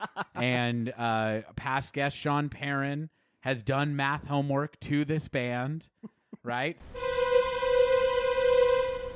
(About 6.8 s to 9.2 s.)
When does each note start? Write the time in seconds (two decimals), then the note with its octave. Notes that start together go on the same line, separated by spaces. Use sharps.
6.93 B4 C5